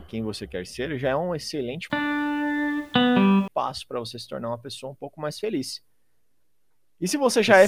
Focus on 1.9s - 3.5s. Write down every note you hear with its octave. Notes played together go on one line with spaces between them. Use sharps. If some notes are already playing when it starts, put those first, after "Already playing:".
D4
B3
G3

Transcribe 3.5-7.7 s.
passo para você se tornar uma pessoa um pouco mais feliz. E se você já é